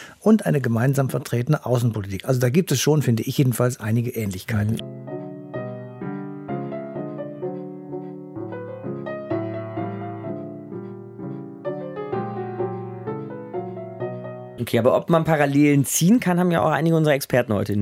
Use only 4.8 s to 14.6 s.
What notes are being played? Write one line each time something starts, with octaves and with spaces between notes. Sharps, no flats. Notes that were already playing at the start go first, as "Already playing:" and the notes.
Already playing: C3 F3 G#3 E5
D3 F#3 D#5
B2 G3 D#5
D3 G3
C#3 F3 G#3 F5
E5
D3 F3 G#3 D#5
D5
D3 F#3 C5
D3 F#3
A2 F#3
B4
C5
C#3 F3 G#3
D#5
A2 F#3 E5
E5
A2 E3 G3 F5
F5
D3 F3 G#3 E5
A#2 G3
C#3 E3 G3
D3 F#3 D5
C5
G#4
A#2 F3 G#3 G4
F#4
A#2 F#3 G4
C#3 E3 G#3 A4
B4
A#2 F#3 F5
E5
B2 F#3 D#5
D#5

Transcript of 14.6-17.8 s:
Okay, aber ob man Parallelen ziehen kann, haben ja auch einige unserer Experten heute in